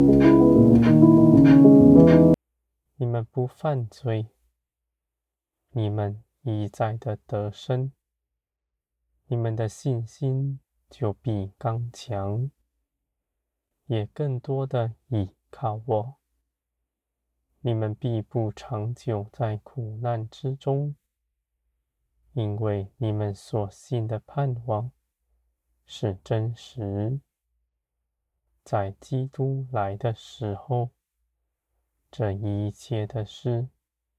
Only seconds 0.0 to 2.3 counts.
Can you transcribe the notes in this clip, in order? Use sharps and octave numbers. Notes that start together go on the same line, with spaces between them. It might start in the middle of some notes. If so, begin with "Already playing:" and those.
Already playing: C#2
G#3
E4
B3
A#2
A#3
D#3
E4
D#3
C#3
C#4
G#3
E2
E3
D#4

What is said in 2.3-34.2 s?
你们不犯罪，你们一再的得生，你们的信心就必刚强，也更多的倚靠我。你们必不长久在苦难之中，因为你们所信的盼望是真实。在基督来的时候，这一切的事